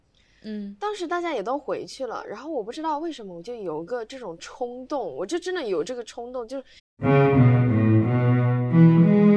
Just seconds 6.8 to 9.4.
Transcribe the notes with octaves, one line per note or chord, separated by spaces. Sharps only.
C#3
B2
A2
B2
E3
G#3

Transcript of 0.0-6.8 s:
嗯当时大家也都回去了，然后我不知道为什么，我就有个这种冲动，我就真的有这个冲动，就是